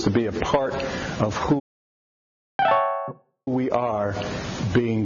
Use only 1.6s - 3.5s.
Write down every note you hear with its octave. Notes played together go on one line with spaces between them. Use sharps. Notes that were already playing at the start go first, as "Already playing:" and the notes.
C#5 E5 F#5 G5 A5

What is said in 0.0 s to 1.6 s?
to be a part of who